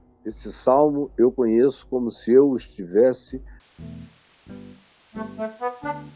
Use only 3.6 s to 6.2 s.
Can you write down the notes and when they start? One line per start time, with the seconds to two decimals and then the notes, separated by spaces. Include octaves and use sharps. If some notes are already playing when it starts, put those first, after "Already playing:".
3.78 E2 B2 A3
4.46 G1 G2 G3 B3
5.15 G1 G2 G3 A3 B3
5.38 A3
5.61 B3
5.83 D2 D3 B3 D4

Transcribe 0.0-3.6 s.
Esse salmo eu conheço como se eu estivesse